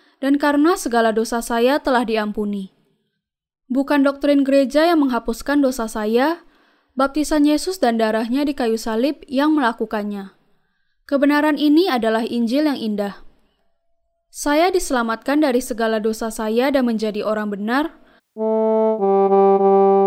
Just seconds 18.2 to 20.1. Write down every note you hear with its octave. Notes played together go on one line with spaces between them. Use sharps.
A3
G3
G3
G3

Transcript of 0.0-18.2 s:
dan karena segala dosa saya telah diampuni. Bukan doktrin gereja yang menghapuskan dosa saya, baptisan Yesus dan darahnya di kayu salib yang melakukannya. Kebenaran ini adalah Injil yang indah. Saya diselamatkan dari segala dosa saya dan menjadi orang benar,